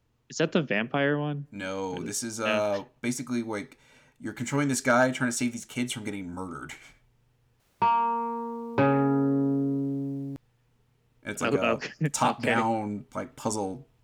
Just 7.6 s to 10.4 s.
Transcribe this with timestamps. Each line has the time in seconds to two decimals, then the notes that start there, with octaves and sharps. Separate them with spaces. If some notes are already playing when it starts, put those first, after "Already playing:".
7.82 A#3
8.78 C#3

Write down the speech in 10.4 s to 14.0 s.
And it's like Oh, a okay. top down like puzzle